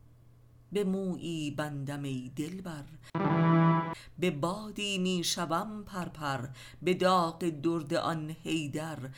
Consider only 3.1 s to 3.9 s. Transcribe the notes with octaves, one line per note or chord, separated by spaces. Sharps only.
E3
G3
D3
E3